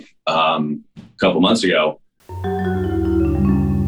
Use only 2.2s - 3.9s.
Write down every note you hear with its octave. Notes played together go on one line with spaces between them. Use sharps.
F#2
F#3 G4
F#3
F#4
D2
E4
D2
F#2 E4
C#3 D4
G3
F#2 C#4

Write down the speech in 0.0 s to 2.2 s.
um, a couple months ago,